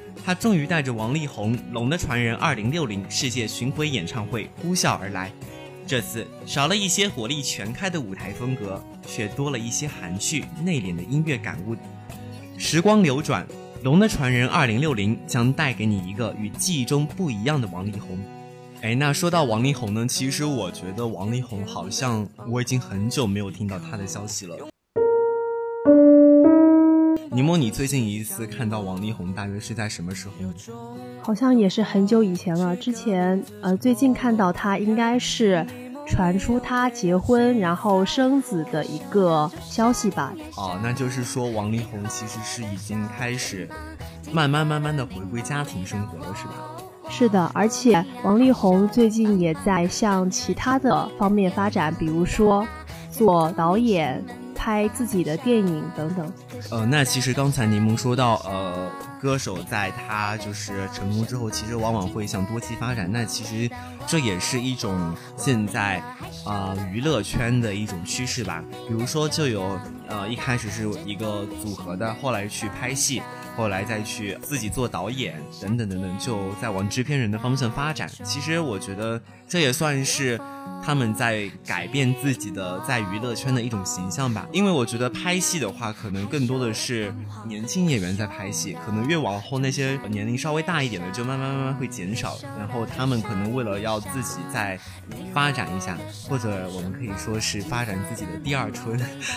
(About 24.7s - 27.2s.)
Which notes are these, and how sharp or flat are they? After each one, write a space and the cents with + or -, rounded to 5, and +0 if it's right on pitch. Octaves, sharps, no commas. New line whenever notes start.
A#4 -10
D4 -15
D#4 +45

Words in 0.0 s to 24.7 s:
他终于带着王力宏《龙的传人》二零六零世界巡回演唱会呼啸而来。这次少了一些火力全开的舞台风格，却多了一些含蓄内敛的音乐感悟。时光流转，《龙的传人》二零六零将带给你一个与记忆中不一样的王力宏。哎，那说到王力宏呢，其实我觉得王力宏好像我已经很久没有听到他的消息了。